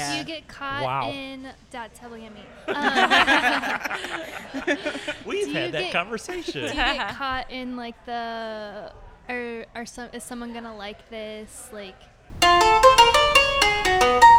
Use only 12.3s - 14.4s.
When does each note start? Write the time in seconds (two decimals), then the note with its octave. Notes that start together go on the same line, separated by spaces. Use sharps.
12.42 F4
12.61 A4
12.83 C5
12.98 A#4
13.14 D5
13.35 C#5
13.62 G#4
13.85 F#4
14.01 B3
14.22 A#5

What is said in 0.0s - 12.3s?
Yeah. you get caught Wow. in Dad's telling me? Um, We've had that get- conversation. do you get caught in like the are are some is someone gonna like this like